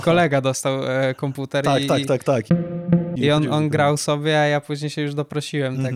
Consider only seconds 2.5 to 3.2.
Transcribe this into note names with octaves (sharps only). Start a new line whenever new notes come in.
F3
F3